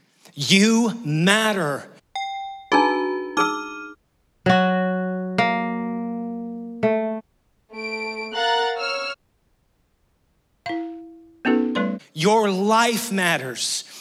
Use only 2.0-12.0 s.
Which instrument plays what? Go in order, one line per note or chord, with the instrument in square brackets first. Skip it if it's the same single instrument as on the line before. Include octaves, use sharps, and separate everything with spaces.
[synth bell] G5
[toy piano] D4 D#4 G#4 [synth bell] F#4 B4 A#5
[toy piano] D#4 G#4 E6 [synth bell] D6 F6 D#7
[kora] F#3 F#4
A#3
A3
[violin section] A3 D7
A#4 F5 F#5 A#5 F#6 A6
C#5 E6 F6
[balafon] E4 F5
B3 C#4 D#4 F#4 A4 B4
G3 A3 B4 D5 C6